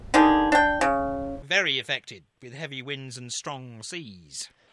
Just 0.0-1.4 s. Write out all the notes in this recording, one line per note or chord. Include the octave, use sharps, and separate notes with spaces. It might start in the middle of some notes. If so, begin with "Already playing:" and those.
D3 D#3 G4 G#4
D4 G5
C#3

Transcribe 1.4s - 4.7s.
very affected with heavy winds and strong seas.